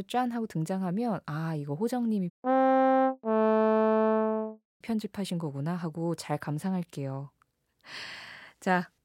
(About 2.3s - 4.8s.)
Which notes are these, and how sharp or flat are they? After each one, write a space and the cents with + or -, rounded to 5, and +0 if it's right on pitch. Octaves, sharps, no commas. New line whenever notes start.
C4 +10
A3 -10